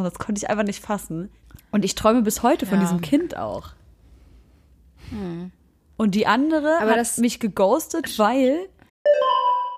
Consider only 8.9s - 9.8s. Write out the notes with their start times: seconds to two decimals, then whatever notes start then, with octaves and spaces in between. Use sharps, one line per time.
9.06 D5
9.14 C5
9.22 C6
9.30 B5